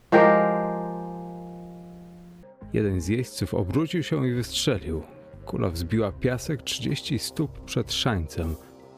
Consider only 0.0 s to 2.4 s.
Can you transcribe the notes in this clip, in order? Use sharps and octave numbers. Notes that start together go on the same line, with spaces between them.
F3 G#3 G4 A#4